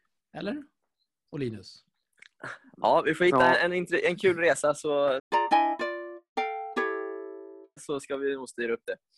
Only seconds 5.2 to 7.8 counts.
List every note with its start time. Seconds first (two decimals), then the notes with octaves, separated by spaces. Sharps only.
5.32 F4 G#4 D5 A#5
5.51 D4 E4 D#5 G#5
5.79 F4 D5
6.37 A4 F5 G5
6.76 E4 G4 A4 C#5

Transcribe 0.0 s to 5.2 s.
Eller? Och Linus? Ja, vi får hitta Ja. en, en, kul resa så,